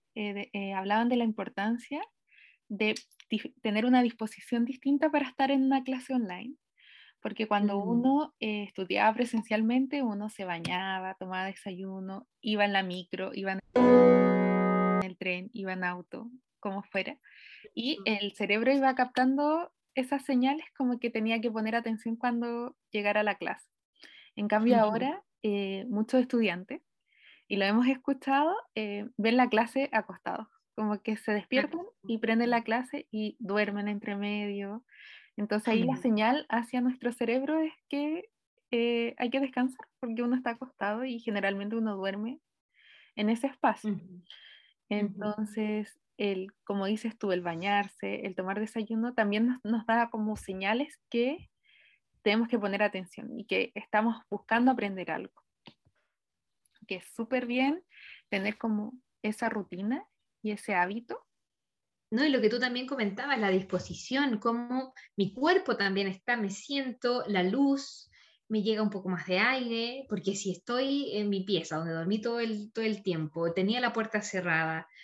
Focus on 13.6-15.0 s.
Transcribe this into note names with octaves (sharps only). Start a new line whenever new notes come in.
F#3 B3 D#4 G#4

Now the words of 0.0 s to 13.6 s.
eh, eh, hablaban de la importancia de tener una disposición distinta para estar en una clase online. Porque cuando mm. uno eh, estudiaba presencialmente, uno se bañaba, tomaba desayuno, iba en la micro, iba en